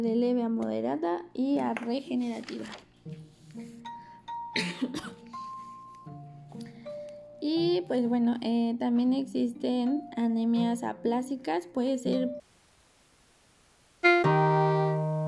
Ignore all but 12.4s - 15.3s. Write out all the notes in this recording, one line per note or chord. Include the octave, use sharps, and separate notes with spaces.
F4
D#3 G4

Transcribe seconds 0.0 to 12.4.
de leve a moderada y a regenerativa. y pues bueno, eh, también existen anemias aplásicas, puede ser